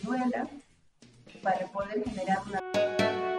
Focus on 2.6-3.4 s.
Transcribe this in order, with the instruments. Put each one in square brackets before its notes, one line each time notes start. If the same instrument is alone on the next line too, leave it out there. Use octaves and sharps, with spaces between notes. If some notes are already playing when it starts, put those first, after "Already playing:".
Already playing: [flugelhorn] F#4
[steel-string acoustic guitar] G#3
A3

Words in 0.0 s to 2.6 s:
duela, para poder generar una